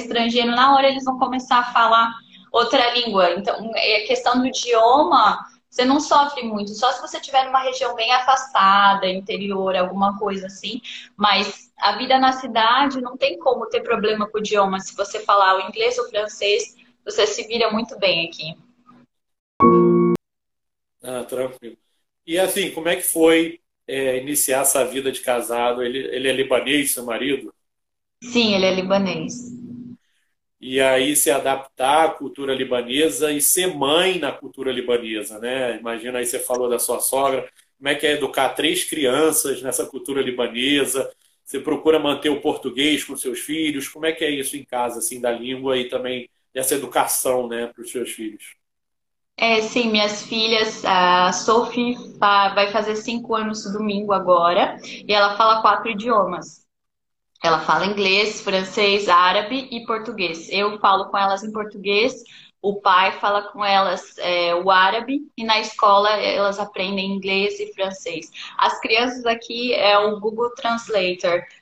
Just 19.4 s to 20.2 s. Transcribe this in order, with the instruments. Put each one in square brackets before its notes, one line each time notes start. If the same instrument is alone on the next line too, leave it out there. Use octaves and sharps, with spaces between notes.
[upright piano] F3 A#3 C#6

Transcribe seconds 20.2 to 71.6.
Ah, tranquilo. E assim, como é que foi é, iniciar essa vida de casado? Ele, ele é libanês, seu marido? Sim, ele é libanês. E aí se adaptar à cultura libanesa e ser mãe na cultura libanesa, né? Imagina aí você falou da sua sogra, como é que é educar três crianças nessa cultura libanesa? Você procura manter o português com seus filhos? Como é que é isso em casa, assim, da língua e também dessa educação, né, para os seus filhos? É, sim, minhas filhas, a Sophie vai fazer cinco anos no domingo agora, e ela fala quatro idiomas. Ela fala inglês, francês, árabe e português. Eu falo com elas em português, o pai fala com elas é, o árabe, e na escola elas aprendem inglês e francês. As crianças aqui é o Google Translator.